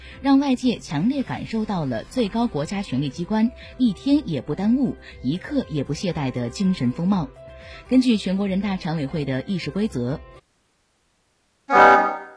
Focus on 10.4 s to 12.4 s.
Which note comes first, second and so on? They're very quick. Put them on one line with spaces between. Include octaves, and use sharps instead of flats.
C#4 B3 G3 D#4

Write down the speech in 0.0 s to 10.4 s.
让外界强烈感受到了最高国家权力机关一天也不耽误、一刻也不懈怠的精神风貌。根据全国人大常委会的议事规则，